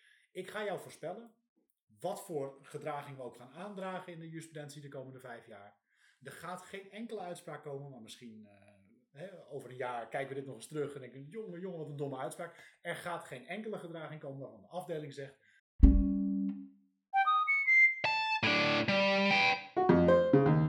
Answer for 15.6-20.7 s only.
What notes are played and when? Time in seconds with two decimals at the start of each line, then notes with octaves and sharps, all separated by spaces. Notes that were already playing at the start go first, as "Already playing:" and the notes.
15.83 G3 C#4
17.14 G5
17.26 D#6
17.48 C#7
17.66 C7
18.05 A5
18.43 A2 D4
18.88 G3
19.31 B4 G5
19.76 F#4
19.89 F2
20.08 C5
20.33 C#3
20.46 D#2